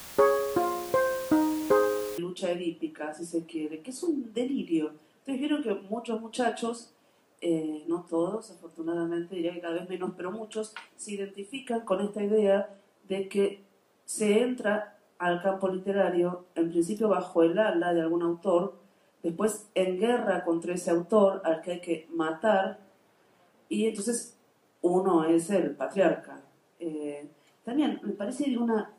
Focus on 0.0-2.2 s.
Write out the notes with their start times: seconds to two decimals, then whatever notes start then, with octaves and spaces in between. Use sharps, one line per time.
0.19 G#4 C#5
0.56 F4
0.94 C5
1.32 D#4
1.70 G#4 C5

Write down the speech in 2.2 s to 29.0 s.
lucha edípica, si se quiere, que es un delirio. Ustedes vieron que muchos muchachos, eh, no todos, afortunadamente, diría que cada vez menos, pero muchos, se identifican con esta idea de que se entra al campo literario, en principio bajo el ala de algún autor, después en guerra contra ese autor al que hay que matar, y entonces uno es el patriarca, eh, también me parece de una